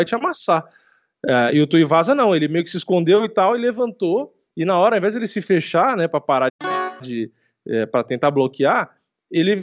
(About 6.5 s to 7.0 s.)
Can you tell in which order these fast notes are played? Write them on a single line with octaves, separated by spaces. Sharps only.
D4 F#4 C#5 A#3 G#4